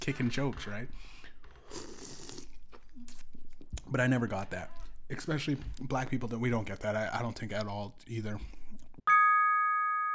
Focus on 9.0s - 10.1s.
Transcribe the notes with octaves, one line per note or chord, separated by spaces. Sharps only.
D#6 G#6 C#7